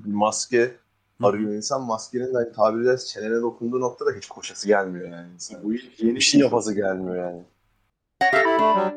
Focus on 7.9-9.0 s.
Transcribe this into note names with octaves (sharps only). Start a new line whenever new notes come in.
C#5 F#5 A#6
G4 A4 E5 F5
E4 B5
A3 D4
F#3 G3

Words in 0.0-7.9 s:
Bir maske arıyor insan. Maskenin de hani tabiri caizse çenene dokunduğu noktada hiç koşası gelmiyor yani. İnsan. Bu yeni Bir şey yapası gelmiyor yani.